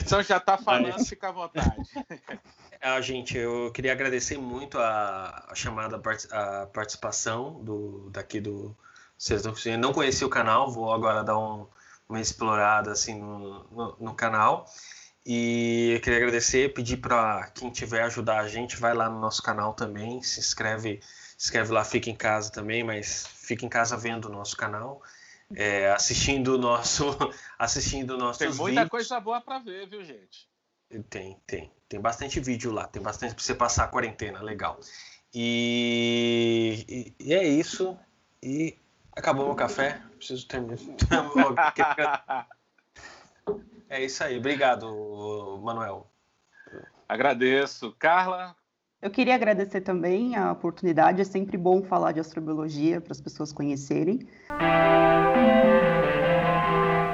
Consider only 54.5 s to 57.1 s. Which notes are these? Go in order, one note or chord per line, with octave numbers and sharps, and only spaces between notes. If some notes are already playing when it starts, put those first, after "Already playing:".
Already playing: D4
E3 G5
G4
G5
C5
B3
A3 C5
F3 G4
E3 C5
D3 C5
E3 F5
E3 C6
E3 G4
E3 F5